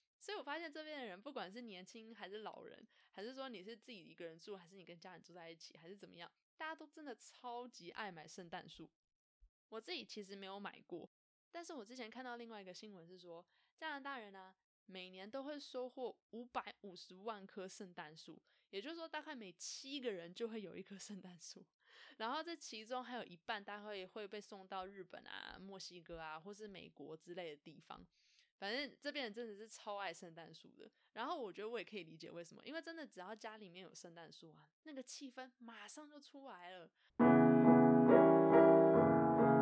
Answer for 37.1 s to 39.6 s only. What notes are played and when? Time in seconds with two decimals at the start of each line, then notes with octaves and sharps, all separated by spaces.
37.20 C#3 E3 B3
37.63 C#3 E3 B3
38.06 E3 G3 C#4 E4 A#4
38.50 E3 G3 C#4 E4 A#4
38.94 E2 C#3 E3 A#3
39.38 C#3 E3 A#3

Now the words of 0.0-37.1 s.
所以我发现这边的人，不管是年轻还是老人，还是说你是自己一个人住，还是你跟家人住在一起，还是怎么样，大家都真的超级爱买圣诞树。我自己其实没有买过。但是我之前看到另外一个新闻是说，加拿大人呢每年都会收获五百五十万棵圣诞树，也就是说大概每七个人就会有一棵圣诞树，然后这其中还有一半大概会被送到日本啊、墨西哥啊或是美国之类的地方。反正这边人真的是超爱圣诞树的。然后我觉得我也可以理解为什么，因为真的只要家里面有圣诞树啊，那个气氛马上就出来了，